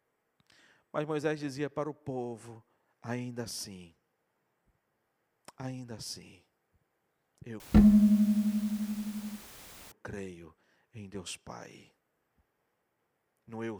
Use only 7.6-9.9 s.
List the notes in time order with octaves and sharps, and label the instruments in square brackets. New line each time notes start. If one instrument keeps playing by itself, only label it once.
[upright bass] G#3 A3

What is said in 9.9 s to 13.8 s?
creio em Deus Pai. No eu